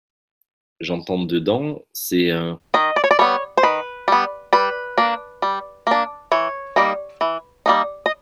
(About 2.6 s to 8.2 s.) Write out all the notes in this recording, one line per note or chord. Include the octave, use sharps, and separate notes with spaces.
D#3 D#5
D5
C#5
D5
G3 B3 C#5
C5
D#3 B4
G3 B3
G3 B4
A#3 D4
G3
A#3 D4
E3 C#5
G3 A#3 D#4
E3
G3 A#3 D#4
D#5